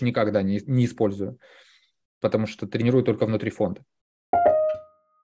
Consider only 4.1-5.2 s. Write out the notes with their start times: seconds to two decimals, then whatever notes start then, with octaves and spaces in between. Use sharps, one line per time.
4.33 F5
4.46 D#5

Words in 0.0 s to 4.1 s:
никогда не, не использую, потому что тренирую только внутри фонда.